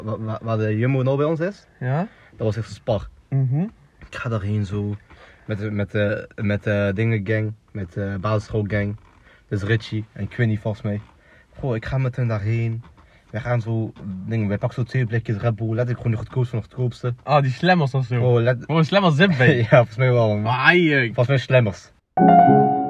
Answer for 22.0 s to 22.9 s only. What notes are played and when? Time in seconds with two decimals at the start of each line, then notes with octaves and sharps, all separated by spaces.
22.17 F3 G#3 C#4 F#5
22.28 F5
22.39 F#5
22.47 C#3 G#3 C#4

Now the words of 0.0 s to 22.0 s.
wa- waar de Jumbo nou bij ons is, Ja? dat was echt zo'n spar. Mhm. Ik ga daarheen zo. Met, de- met, de met de dingen gang. Met de basisschoolgang. Dus Richie en Quinny volgens mij. Goh, ik ga met hen daarheen. Wij gaan zo dingen. Wij pakken zo twee blikjes Red Bull. Letterlijk gewoon de goedkoopste van de goedkoopste. Ah, die slemmers of zo. Bro, let... Bro, slemmers zip bij. ja, volgens mij wel. man. Hi. Volgens mij slemmers.